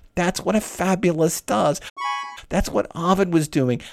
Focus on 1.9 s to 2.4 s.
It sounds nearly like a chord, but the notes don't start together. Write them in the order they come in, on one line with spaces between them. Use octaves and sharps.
C#6 B5 G#5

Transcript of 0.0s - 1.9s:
That's what a fabulist does.